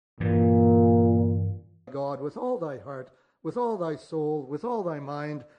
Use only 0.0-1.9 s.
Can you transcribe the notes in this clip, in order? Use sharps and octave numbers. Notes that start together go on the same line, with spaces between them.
G2 A#2 E3